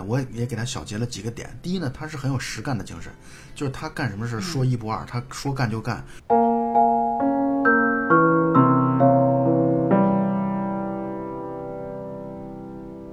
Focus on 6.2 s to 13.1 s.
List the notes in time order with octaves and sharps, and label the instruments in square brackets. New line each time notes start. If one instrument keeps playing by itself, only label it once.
[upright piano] A#3 [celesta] F5 G#5
[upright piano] A#3 [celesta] F5 G#5
[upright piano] C#4
[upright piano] A#3 [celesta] E6 G6
[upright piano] E3 [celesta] C#6 F6
[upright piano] C3 [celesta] C6 E6
[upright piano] C3 [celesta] C#5 F5
[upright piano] E3
G3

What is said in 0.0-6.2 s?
我也也给他小结了几个点。第一呢，他是很有实干的精神，就是他干什么事说一不二，他说干就干，